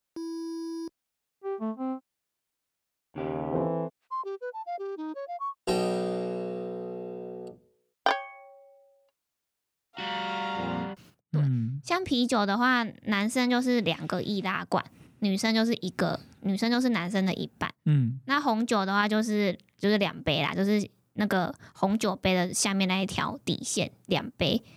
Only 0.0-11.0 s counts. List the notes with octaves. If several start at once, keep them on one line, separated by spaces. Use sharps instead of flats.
E4
G4
A3
C4
D#2 C#3 G4
E3 C4 A4 C5
C6
G4
B4
A5
F5
G4
D#4
C#5
F5
C#6
B1 B2 D#4 G5
C#5 D5 G5
G3 F#4 F5 A#5
F2 A#2